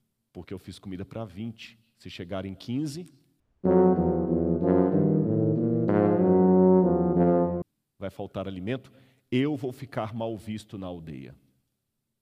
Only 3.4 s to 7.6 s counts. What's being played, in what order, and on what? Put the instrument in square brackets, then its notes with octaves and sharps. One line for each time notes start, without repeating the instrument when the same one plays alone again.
[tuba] F2 [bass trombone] F#3
[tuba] E2 [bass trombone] F3
[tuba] E2 [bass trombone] F3
[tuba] F#2 [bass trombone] F3
[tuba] G2 [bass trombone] D#3
[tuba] A2 [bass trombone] D#3
[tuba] A#2 [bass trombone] E3
[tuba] G#2 [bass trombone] F3
[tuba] F#2 [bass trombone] F#3
[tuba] E2 [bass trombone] F3
[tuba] F2 [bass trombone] F3